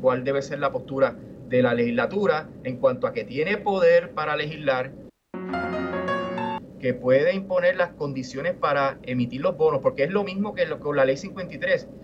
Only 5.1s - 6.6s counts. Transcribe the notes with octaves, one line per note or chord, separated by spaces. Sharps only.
F#3
F2 F5
F#3
D#5
F2
F#3 C#5
A#2 C#5
F#3
A#2 A5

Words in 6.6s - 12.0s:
que puede imponer las condiciones para emitir los bonos, porque es lo mismo que con la ley 53.